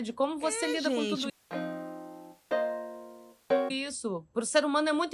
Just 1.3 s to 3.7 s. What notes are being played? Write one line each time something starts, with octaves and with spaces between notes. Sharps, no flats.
F3 C4 D#4
A#3 F4 C5 D#5
C4 F#4 A#4 C#5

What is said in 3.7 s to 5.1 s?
isso. Para o ser humano é muito